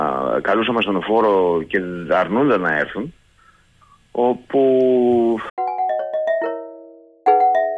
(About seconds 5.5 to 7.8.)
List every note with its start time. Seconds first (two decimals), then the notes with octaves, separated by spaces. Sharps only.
5.58 F#4 B4 F#5
5.67 G#5
5.78 F#5
5.89 D#5
5.99 C#5
6.14 D#5
6.27 E5
6.42 E4 A#4 C#5
7.26 D#4 G#4 B4 F#5
7.40 F#5
7.55 E5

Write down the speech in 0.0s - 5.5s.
καλούσαμε ασθενοφόρο και αρνούνταν να έρθουν. Όπου